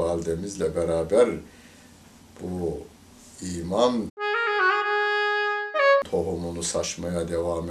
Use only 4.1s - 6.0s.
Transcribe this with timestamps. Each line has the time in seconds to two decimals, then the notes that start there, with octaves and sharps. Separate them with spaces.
4.20 G#4
4.35 A#4
4.47 G#4
4.60 F#4
4.71 G#4
4.83 G#4
5.75 D#5
5.79 C#5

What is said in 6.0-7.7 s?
tohumunu saçmaya devam